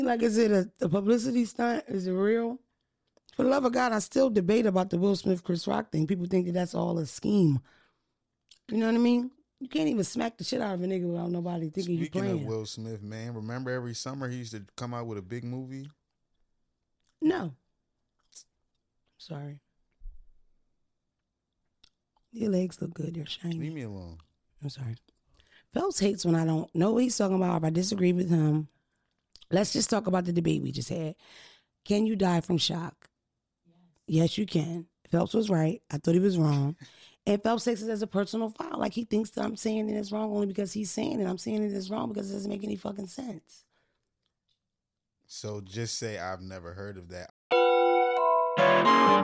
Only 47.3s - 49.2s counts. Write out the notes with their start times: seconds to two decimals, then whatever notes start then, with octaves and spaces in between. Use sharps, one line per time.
47.52 F4 B4 F#5 G5
48.17 E5 B5 C6
48.58 G3 F4 C#5
48.85 A#3 C#4 G#4 A#4 G#5 C6
49.05 G2 D4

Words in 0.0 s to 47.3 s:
Like, is it a, a publicity stunt? Is it real? For the love of God, I still debate about the Will Smith Chris Rock thing. People think that that's all a scheme. You know what I mean? You can't even smack the shit out of a nigga without nobody thinking you Speaking playing. of Will Smith, man, remember every summer he used to come out with a big movie? No. Sorry. Your legs look good. They're shiny. Leave me alone. I'm sorry. Phelps hates when I don't know what he's talking about. If I disagree with him, let's just talk about the debate we just had. Can you die from shock? Yes, you can. Phelps was right. I thought he was wrong. And Phelps takes it as a personal foul. Like he thinks that I'm saying it is wrong only because he's saying it. I'm saying it is wrong because it doesn't make any fucking sense. So just say I've never heard of that.